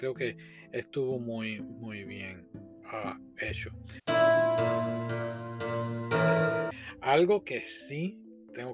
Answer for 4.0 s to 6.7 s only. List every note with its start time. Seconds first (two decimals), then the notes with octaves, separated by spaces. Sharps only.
4.07 A#2 E4
4.58 A#2
5.09 A#2
5.60 A#2
6.11 A2 E3 A#4
6.28 A#4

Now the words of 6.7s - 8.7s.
Algo que sí tengo